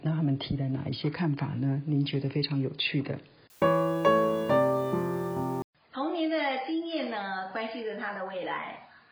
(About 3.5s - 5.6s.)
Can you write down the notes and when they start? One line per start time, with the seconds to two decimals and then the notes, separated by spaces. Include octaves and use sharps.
3.62 E3 C#5
4.05 A3 C#5
4.49 C3 D5
4.93 F3
5.36 C3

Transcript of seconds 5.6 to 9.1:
童年的经验呢，关系着他的未来。